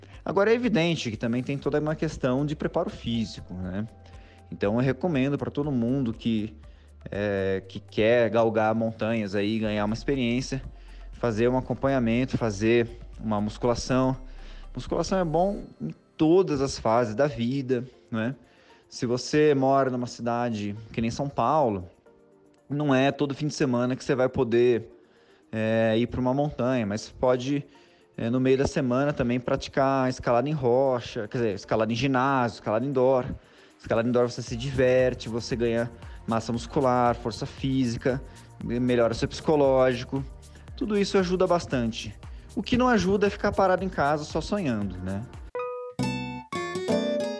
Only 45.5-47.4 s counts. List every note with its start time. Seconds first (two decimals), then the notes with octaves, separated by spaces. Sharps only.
45.55 B4 D#6
45.99 C2 B3 F#5 A5
46.52 E2 F4 C#6
46.75 F#4
46.88 F#2 F#3 A3 B3 D5
47.20 G#4 A#5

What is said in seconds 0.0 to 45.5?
Agora é evidente que também tem toda uma questão de preparo físico, né? Então eu recomendo para todo mundo que é, que quer galgar montanhas aí, ganhar uma experiência, fazer um acompanhamento, fazer uma musculação. Musculação é bom em todas as fases da vida, né? Se você mora numa cidade que nem São Paulo, não é todo fim de semana que você vai poder é, ir para uma montanha, mas pode é, no meio da semana também praticar escalada em rocha, quer dizer, escalada em ginásio, escalada indoor. Escalada indoor você se diverte, você ganha massa muscular, força física, melhora seu psicológico. Tudo isso ajuda bastante. O que não ajuda é ficar parado em casa só sonhando, né?